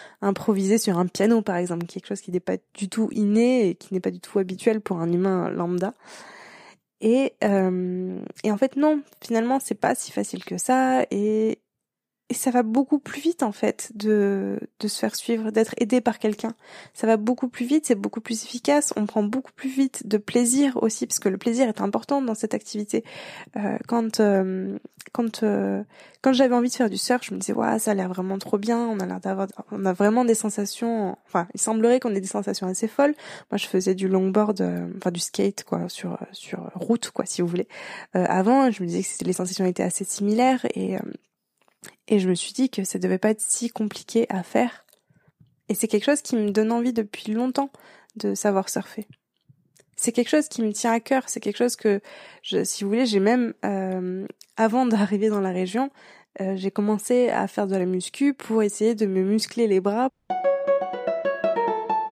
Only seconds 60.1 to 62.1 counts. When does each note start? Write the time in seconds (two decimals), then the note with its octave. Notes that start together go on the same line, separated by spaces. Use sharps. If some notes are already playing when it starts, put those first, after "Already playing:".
60.30 F#5
60.44 C#5
60.67 C#5
60.81 F#5
60.93 B4
61.07 E5
61.25 C#5
61.44 E5
61.56 A#4
61.68 A4
61.89 A5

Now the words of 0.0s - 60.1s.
improviser sur un piano par exemple, quelque chose qui n'est pas du tout inné et qui n'est pas du tout habituel pour un humain lambda. Et, euh, et en fait non, finalement c'est pas si facile que ça. Et et ça va beaucoup plus vite en fait de, de se faire suivre, d'être aidé par quelqu'un. Ça va beaucoup plus vite, c'est beaucoup plus efficace, on prend beaucoup plus vite de plaisir aussi, parce que le plaisir est important dans cette activité. Euh, quand euh, quand euh, quand j'avais envie de faire du surf, je me disais ouais ça a l'air vraiment trop bien, on a l'air d'avoir, on a vraiment des sensations. Enfin, il semblerait qu'on ait des sensations assez folles. Moi, je faisais du longboard, euh, enfin du skate quoi, sur sur route quoi, si vous voulez. Euh, avant, je me disais que les sensations étaient assez similaires et et je me suis dit que ça devait pas être si compliqué à faire. Et c'est quelque chose qui me donne envie depuis longtemps de savoir surfer. C'est quelque chose qui me tient à cœur. C'est quelque chose que, si vous voulez, j'ai même, euh, avant d'arriver dans la région, euh, j'ai commencé à faire de la muscu pour essayer de me muscler les bras